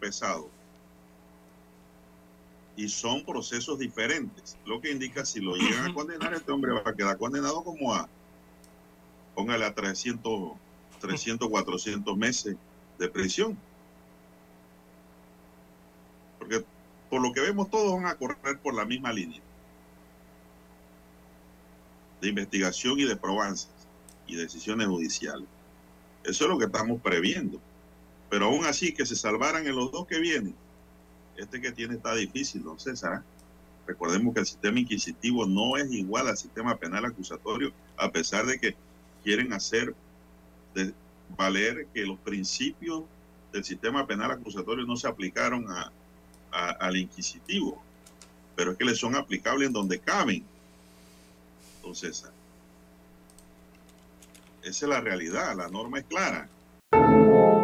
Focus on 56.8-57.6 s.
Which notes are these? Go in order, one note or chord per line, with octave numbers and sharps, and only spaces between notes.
D#2 C#3 E3 A3 C4 A4
C3 F3 G#3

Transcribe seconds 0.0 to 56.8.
pesado y son procesos diferentes, lo que indica si lo llegan a condenar, este hombre va a quedar condenado como a, póngale a 300, 300, 400 meses de prisión. Porque por lo que vemos todos van a correr por la misma línea de investigación y de probanzas y decisiones judiciales. Eso es lo que estamos previendo. Pero aún así, que se salvaran en los dos que vienen, este que tiene está difícil, don César. Recordemos que el sistema inquisitivo no es igual al sistema penal acusatorio, a pesar de que quieren hacer de valer que los principios del sistema penal acusatorio no se aplicaron al inquisitivo, pero es que le son aplicables en donde caben, don César. Esa es la realidad, la norma es clara